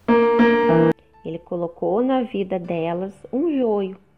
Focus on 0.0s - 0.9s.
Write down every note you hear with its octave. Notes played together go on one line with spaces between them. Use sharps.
A#3
A#3
E3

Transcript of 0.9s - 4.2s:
Ele colocou na vida delas um joio